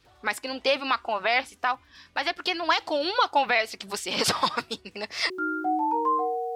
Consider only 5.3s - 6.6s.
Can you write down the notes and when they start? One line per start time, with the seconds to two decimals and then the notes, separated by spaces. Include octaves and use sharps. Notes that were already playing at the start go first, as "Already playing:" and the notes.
Already playing: F#4
5.38 D#4 F6
5.64 D#4 F#5
5.79 A5
5.91 A#4 A#5
6.05 C6
6.18 A#4 F#5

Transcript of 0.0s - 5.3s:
mas que não teve uma conversa e tal. Mas é porque não é com uma conversa que você resolve, né?